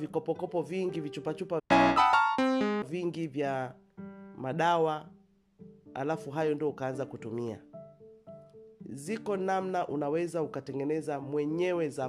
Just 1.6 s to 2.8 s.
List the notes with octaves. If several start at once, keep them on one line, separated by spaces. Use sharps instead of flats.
B1 C#4 E4 G#5
F#5 G5 A5 B5 D#6 E6
A5 A#5 C#6 F6
C4
G#3